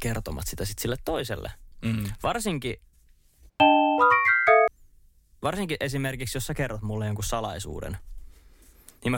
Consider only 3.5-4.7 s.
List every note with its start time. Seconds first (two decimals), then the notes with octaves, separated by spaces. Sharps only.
3.60 D4 D#5 G5 A5 E7 G7
3.98 B4 B5 D#6 F6
4.10 C#6 A#6 D7
4.25 F6 G6 B6 C7
4.47 A4 E5 F5 D#6 G#6 C#7